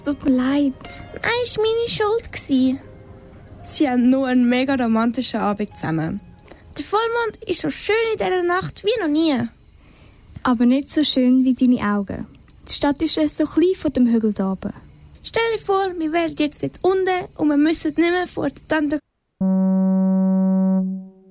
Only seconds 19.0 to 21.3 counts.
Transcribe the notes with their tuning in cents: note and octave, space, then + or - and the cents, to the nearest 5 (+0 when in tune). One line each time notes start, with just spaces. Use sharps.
F#3 +40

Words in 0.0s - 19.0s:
tut mir leid. Nein, es war meine Schuld. Sie haben nur einen mega romantischen Abend zusammen. Der Vollmond ist so schön in dieser Nacht wie noch nie. Aber nicht so schön wie deine Augen. Die Stadt ist so klein von dem Hügel da oben. Stell dir vor, wir wären jetzt dort unten und wir müssen nicht mehr vor der Tante